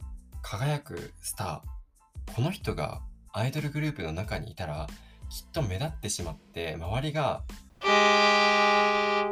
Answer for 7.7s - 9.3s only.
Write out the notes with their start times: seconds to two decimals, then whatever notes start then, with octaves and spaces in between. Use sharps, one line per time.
7.84 G#3 G4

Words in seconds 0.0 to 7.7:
輝くスター、この人がアイドルグループの中にいたら、きっと目立ってしまって、周りが